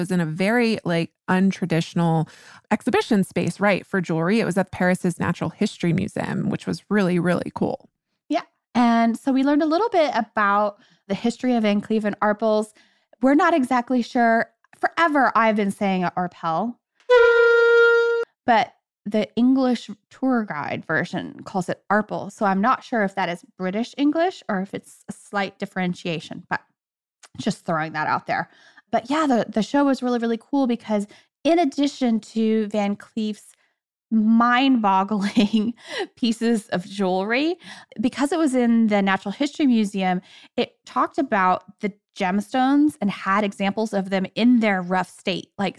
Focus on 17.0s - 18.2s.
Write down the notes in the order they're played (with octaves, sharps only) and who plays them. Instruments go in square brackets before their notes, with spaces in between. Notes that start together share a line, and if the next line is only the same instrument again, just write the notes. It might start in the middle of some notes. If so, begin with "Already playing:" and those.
[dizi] B4
A#4